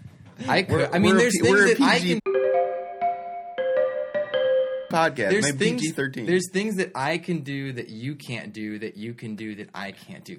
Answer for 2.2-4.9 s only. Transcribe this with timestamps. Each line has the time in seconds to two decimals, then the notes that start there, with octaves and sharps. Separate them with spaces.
2.26 G4
2.34 C5
2.44 D5
2.54 F5
3.02 F5
3.58 C5
3.77 D5
4.15 D5
4.34 C5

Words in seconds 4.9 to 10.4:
podcast, There's things. PG-13. There's things that I can do that you can't do that you can do that I can't do.